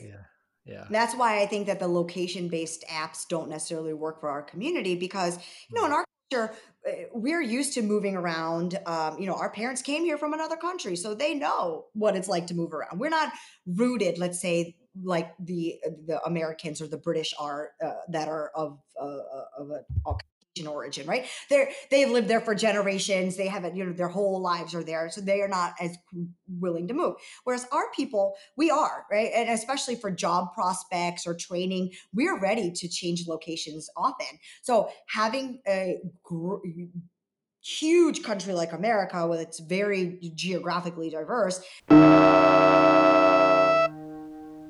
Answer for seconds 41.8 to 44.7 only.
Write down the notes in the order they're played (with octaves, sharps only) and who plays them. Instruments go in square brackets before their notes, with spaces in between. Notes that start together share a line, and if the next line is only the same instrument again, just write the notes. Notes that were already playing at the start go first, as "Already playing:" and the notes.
[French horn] F#2 [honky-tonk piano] D#3 [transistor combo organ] E5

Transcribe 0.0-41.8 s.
Of, yeah. Yeah. That's why I think that the location based apps don't necessarily work for our community because, you know, in mm. our culture, eh, we're used to moving around. Um, you know, our parents came here from another country, so they know what it's like to move around. We're not rooted, let's say, like the the Americans or the British are uh, that are of uh, of a origin, right? They're they've lived there for generations. They have it, you know, their whole lives are there, so they are not as willing to move. Whereas our people, we are right, and especially for job prospects or training, we're ready to change locations often. So having a gr- huge country like America, where its very geographically diverse,